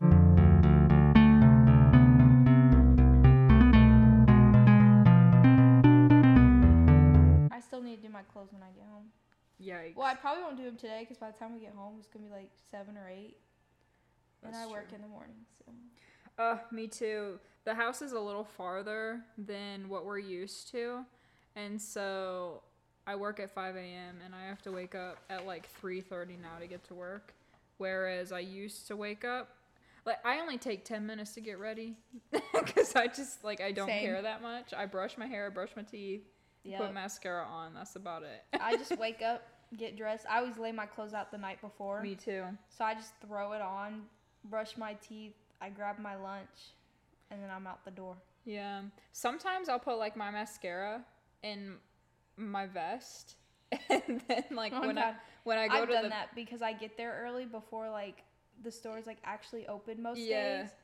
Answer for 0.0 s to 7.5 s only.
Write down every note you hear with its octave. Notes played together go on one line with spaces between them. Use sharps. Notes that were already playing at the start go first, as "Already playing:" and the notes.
Already playing: D3 F3
F2
D2
D2
D2
D2 A3
C3
D2
C3 B3
C3
C3
C2
C2
C3
C2 A3
B3
B2 A3
C2
B2 G#3
B2
G#3
B2
B2 F3
B2
C4
B2
B2 D4
B2 D4
C4
C2 B3
E2
D3
E2